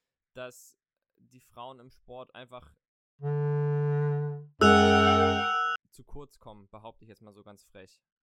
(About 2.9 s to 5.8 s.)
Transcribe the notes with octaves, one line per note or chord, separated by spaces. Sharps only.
D3
F#2 G#3 A#4 F#5 G5 E6 F#6 F7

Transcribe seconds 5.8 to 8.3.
zu kurz kommen, behaupte ich jetzt mal so ganz frech.